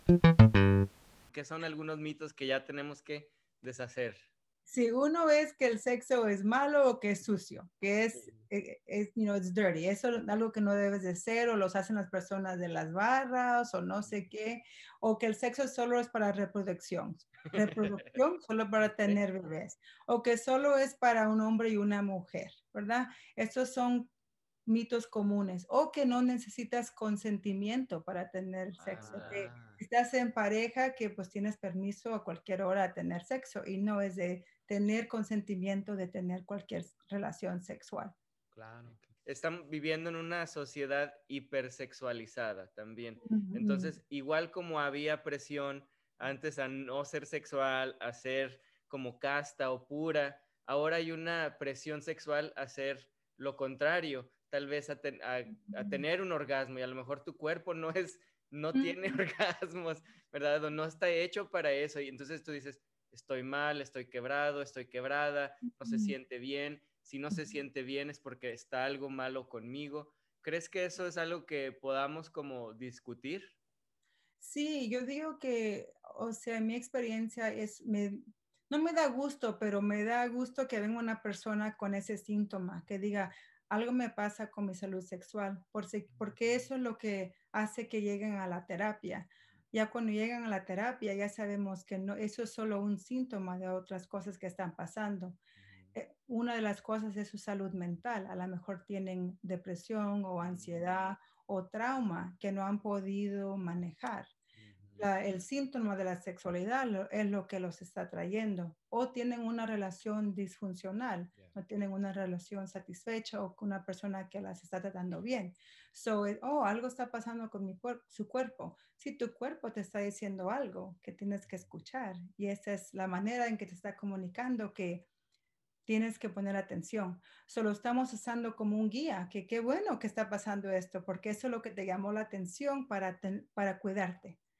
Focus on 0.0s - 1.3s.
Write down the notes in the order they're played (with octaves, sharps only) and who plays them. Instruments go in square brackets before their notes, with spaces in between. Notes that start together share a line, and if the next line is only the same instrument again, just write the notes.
[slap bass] F3
E3
A2
G2